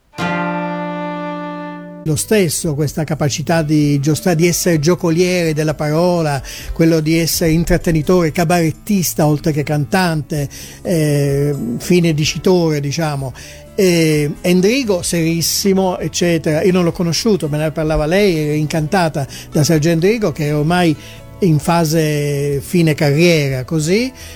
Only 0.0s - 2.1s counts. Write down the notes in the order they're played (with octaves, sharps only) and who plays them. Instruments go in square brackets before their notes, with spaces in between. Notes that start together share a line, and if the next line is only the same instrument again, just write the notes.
[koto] F3 F4 G4 [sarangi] D4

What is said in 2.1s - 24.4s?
lo stesso, questa capacità di, di essere giocoliere della parola, quello di essere intrattenitore, cabarettista oltre che cantante, eh, fine dicitore diciamo. Eh, Endrigo serissimo eccetera. Io non l'ho conosciuto me ne parlava lei era incantata da Sergio Endrigo che è ormai in fase fine carriera così